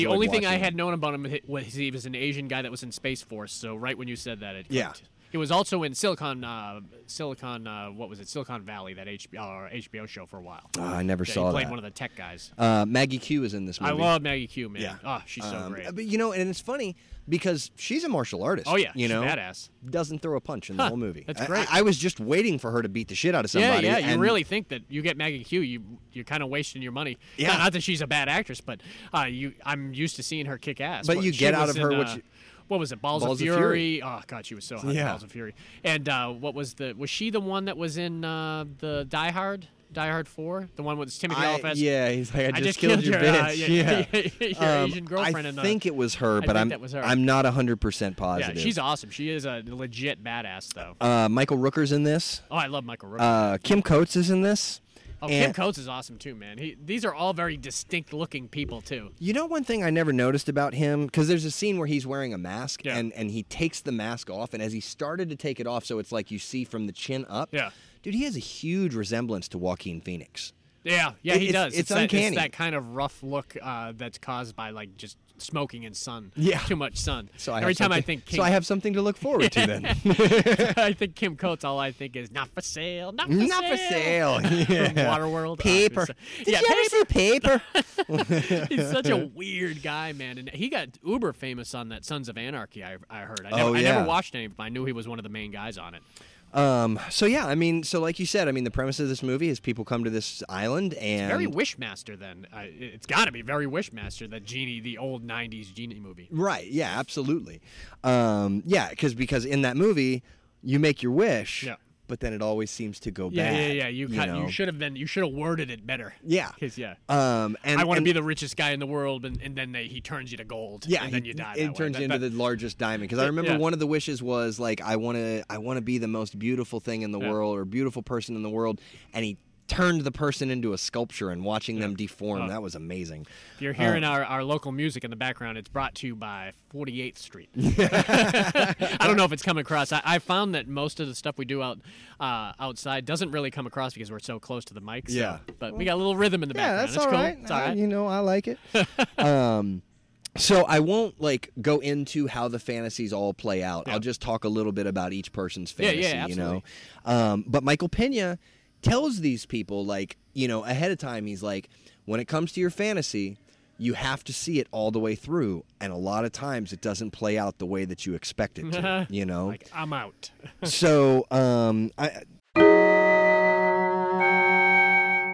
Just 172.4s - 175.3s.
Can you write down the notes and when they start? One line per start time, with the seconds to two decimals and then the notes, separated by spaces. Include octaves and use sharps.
172.56 F#3 E4 G#4 D#5 B6
174.20 G5 C#7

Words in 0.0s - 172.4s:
The only thing I had known about him was he was an Asian guy that was in Space Force. So right when you said that, it Yeah. He was also in Silicon, uh, Silicon, uh, what was it? Silicon Valley, that HBO, or HBO show for a while. Oh, I never Yeah, saw he played that. one of the tech guys. uh, Maggie Q is in this movie. I love Maggie Q, man. Yeah. Oh, she's so Um, great. But you know, and it's funny because she's a martial artist. Oh, yeah, you she's know, badass. Doesn't throw a punch in the Huh, whole movie. that's great. I, I was just waiting for her to beat the shit out of somebody. Yeah, yeah. You really think that you get Maggie Q, you you're kind of wasting your money. Yeah. Not, not that she's a bad actress, but uh, you I'm used to seeing her kick ass. But What- you get out of her in, what uh, you- what was it? Balls, Balls of of Fury. Oh God, she was so hot. Yeah. Balls of Fury. And uh, what was the? Was she the one that was in uh, the Die Hard? Die Hard Four, the one with Timothy Olyphant. yeah, he's like, I I just, just killed, killed your your, uh, bitch. yeah, yeah. your Um, Asian girlfriend I the- think it was her, but I'm her. I'm not hundred percent positive. Yeah, she's awesome. She is a legit badass, though. uh, Michael Rooker's in this. Oh, I love Michael Rooker. Uh, Kim Coates is in this. oh, Kim and- Coates is awesome too, man. He, these are all very distinct-looking people too. You know one thing I never noticed about him because there's a scene where he's wearing a mask Yeah. and and he takes the mask off and as he started to take it off, so it's like you see from the chin up. Yeah. Dude, he has a huge resemblance to Joaquin Phoenix. Yeah, yeah, he it's- does. it's that, uncanny. that kind of rough look uh, that's caused by like just smoking and sun. Yeah. too much sun. So I every time I think Kim, so I have something to look forward to then. I think Kim Coates. All I think is not for sale, not for Not sale. for sale. Yeah. Waterworld. Paper. Uh, Did yeah, you ever see paper? He's such a weird guy, man, and he got uber famous on that Sons of Anarchy. I, I heard. I never, Oh, I never watched any, but I knew he was one of the main guys on it. Um. So yeah, I mean, so like you said, I mean, the premise of this movie is people come to this island and Very Wishmaster, then. Uh, it's got to be very Wishmaster. That genie, the old '90s genie movie. Right. Yeah. Absolutely. Um, yeah. Because because in that movie, you make your wish. Yeah. But then it always seems to go Yeah, bad. yeah, yeah. You cut, you should have been. You should have worded it better. Yeah. 'Cause, yeah. Um. And I want to be the richest guy in the world, and, and then they, he turns you to gold. Yeah, and then he- you die. It that way. turns That- into that- the largest diamond because I remember yeah. one of the wishes was like I want to I want to be the most beautiful thing in the Yeah. world or beautiful person in the world, and he turned the person into a sculpture and watching them deform Oh. that was amazing. If you're hearing Uh, our, our local music in the background, it's brought to you by 48th Street. I don't know if it's come across. I, I found that most of the stuff we do out uh, outside doesn't really come across because we're so close to the mic. so- Yeah. but we got a little rhythm in the Yeah, background. that's it's all cool. right. It's all Uh, you know, I like it. um, so I won't like go into how the fantasies all play out. Yeah. I'll just talk a little bit about each person's Yeah, fantasy, yeah, you know. absolutely. Um, but Michael Pena tells these people like, you know, ahead of time he's like, when it comes to your fantasy, you have to see it all the way through, and a lot of times it doesn't play out the way that you expect it to, you know. Like I'm out. so um, I,